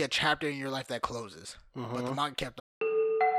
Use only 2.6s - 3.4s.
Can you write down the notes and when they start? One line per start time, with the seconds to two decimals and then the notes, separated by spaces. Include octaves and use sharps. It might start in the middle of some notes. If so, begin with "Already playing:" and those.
2.81 A4
3.21 F#5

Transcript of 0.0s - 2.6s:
a chapter in your life that closes. But the Mhm. manga kept